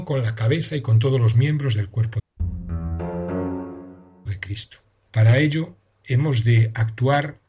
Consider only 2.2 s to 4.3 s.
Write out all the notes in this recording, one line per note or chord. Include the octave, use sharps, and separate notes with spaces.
F2
E2
F2
F#2